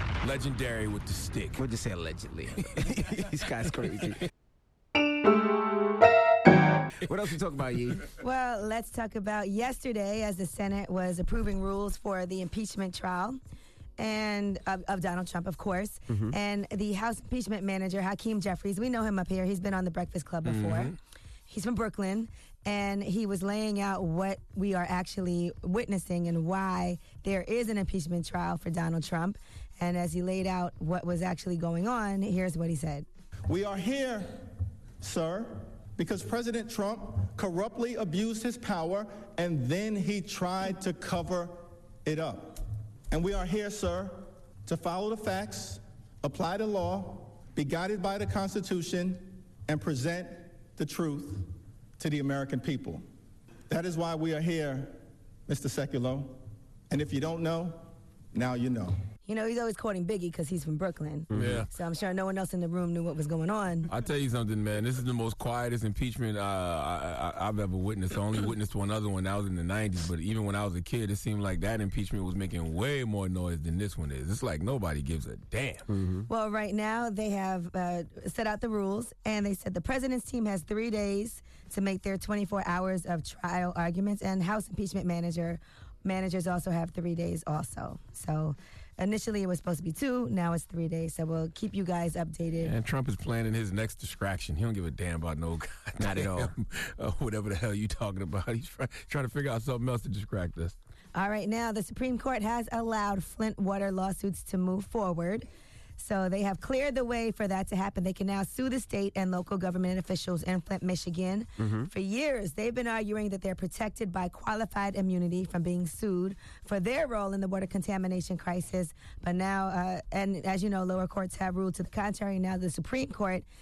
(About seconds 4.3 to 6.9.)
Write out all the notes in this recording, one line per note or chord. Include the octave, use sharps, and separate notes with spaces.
D4 D7 E7 F7
G#3 A3 G4 E6
A#4 E5 F5 A#6 E7
G#1 D#3 F#3 G5 G#6 C#7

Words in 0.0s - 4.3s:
legendary with the stick. We'll just say allegedly. This guy's crazy.